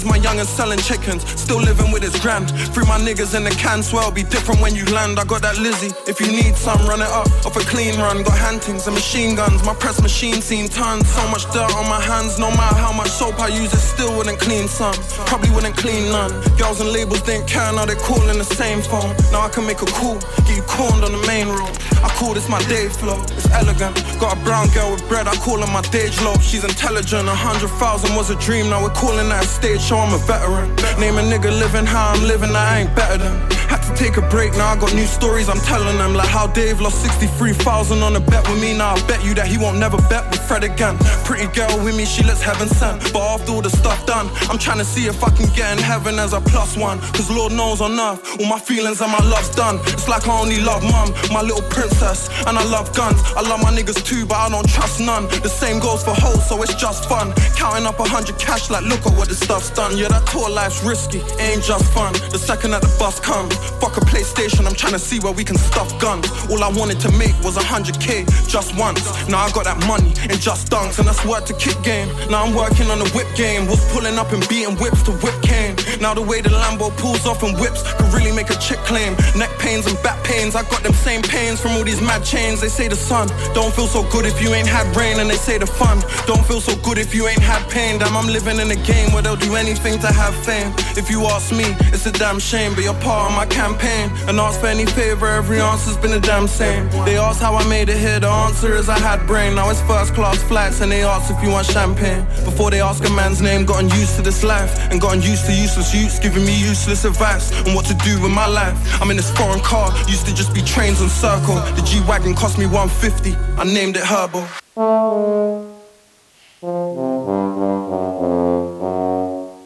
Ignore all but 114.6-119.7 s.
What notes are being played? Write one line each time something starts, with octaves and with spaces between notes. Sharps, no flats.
A3
G#3
F3
C3
G2
G2
F#2
F2
F#2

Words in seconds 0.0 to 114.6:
My young selling chickens, still living with his grand. Free my niggas in the can, swear it'll be different when you land. I got that Lizzie, if you need some, run it up. Off a clean run, got hantings and machine guns. My press machine seen tons, so much dirt on my hands. No matter how much soap I use, it still wouldn't clean some. Probably wouldn't clean none. Girls and labels didn't care, now they calling the same phone. Now I can make a call, get you corned on the main road. I call this my day flow, it's elegant. Got a brown girl with bread, I call her my Dage low. She's intelligent, a hundred thousand was a dream. Now we're calling that a stage show, I'm a veteran. Name a nigga living how I'm living, I ain't better than. Had to take a break, now I got new stories, I'm telling them. Like how Dave lost 63,000 on a bet with me. Now I bet you that he won't never bet with Fred again. Pretty girl with me, she looks heaven sent. But after all the stuff done, I'm trying to see if I can get in heaven as a plus one. Cause Lord knows on earth, all my feelings and my love's done. It's like I only love mum, my little princess. And I love guns, I love my niggas too, but I don't trust none. The same goes for hoes, so it's just fun. Counting up a hundred cash, like look at what this stuff's done. Yeah, that tour life's risky, it ain't just fun. The second that the bus comes, fuck a PlayStation, I'm trying to see where we can stuff guns. All I wanted to make was a hundred K just once. Now I got that money in just dunks, and that's work to kick game. Now I'm working on the whip game. Was pulling up and beating whips to whip cane. Now the way the Lambo pulls off and whips could really make a chick claim. Neck pains and back pains, I got them same pains from all these mad chains. They say the sun don't feel so good if you ain't had rain, and they say the fun don't feel so good if you ain't had pain. Damn, I'm living in a game where they'll do anything to have fame. If you ask me, it's a damn shame, but you're part of my campaign. And ask for any favor, every answer's been a damn same. They ask how I made it here, the answer is I had brain. Now it's first class flights, and they ask if you want champagne. Before they ask a man's name, gotten used to this life, and gotten used to useless youths giving me useless advice on what to do with my life. I'm in this foreign car, used to just be trains on circle. The G Wagon cost me 150, I named it Herbo.